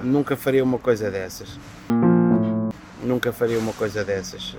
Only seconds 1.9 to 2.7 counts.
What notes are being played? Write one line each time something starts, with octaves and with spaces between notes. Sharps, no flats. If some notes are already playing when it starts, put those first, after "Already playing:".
Already playing: A#2
F3
A2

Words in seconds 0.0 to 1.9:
Nunca faria uma coisa dessas.